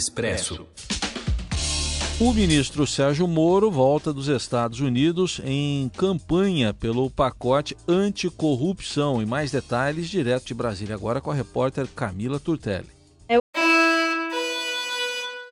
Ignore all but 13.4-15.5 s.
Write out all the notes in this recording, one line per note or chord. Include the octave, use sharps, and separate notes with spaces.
E4
B4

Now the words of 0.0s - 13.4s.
Expresso. O ministro Sérgio Moro volta dos Estados Unidos em campanha pelo pacote anticorrupção. E mais detalhes direto de Brasília, agora com a repórter Camila Turtelli. É